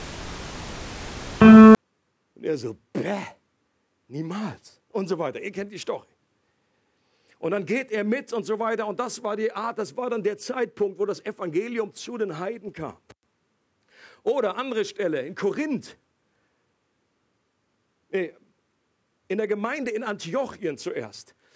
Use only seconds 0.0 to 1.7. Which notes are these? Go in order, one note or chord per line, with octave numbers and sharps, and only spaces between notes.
A3